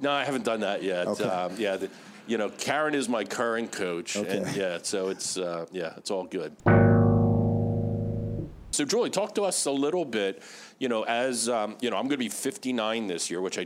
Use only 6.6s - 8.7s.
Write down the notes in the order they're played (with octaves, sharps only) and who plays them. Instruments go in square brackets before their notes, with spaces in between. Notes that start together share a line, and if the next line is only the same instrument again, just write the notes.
[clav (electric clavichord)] G#1 A#2 F#3 F#5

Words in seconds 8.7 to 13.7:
So, Julie, talk to us a little bit. You know, as um, you know, I'm going to be 59 this year, which I